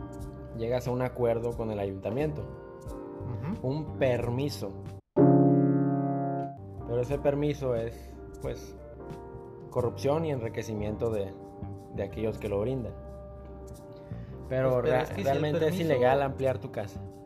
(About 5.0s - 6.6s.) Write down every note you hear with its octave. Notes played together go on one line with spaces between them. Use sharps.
C#3 F3 D4